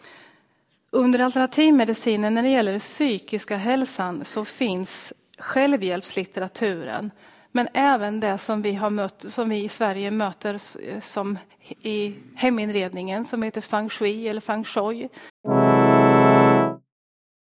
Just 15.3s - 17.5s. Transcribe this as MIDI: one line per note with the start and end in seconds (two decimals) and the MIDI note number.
15.48 16.71 48
15.48 16.71 52
15.48 16.71 54
15.48 16.71 56
15.48 16.71 64
15.48 16.71 69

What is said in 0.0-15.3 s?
Under alternativmedicinen när det gäller den psykiska hälsan så finns självhjälpslitteraturen men även det som vi, har mött, som vi i Sverige möter som i heminredningen som heter feng shui eller feng shui.